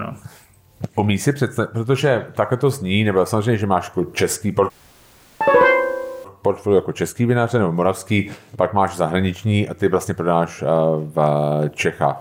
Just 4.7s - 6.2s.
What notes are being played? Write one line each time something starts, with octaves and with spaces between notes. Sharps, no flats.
A5
C#5
B4
C5